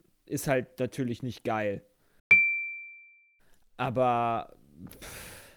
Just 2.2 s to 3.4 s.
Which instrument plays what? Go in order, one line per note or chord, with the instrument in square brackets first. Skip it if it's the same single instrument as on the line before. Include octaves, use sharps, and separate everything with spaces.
[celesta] D7